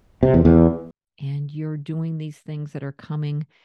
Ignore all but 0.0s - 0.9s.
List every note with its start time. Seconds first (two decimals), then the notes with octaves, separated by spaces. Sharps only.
0.23 C3
0.34 E2
0.45 E2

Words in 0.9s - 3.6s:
and you're doing these things that are coming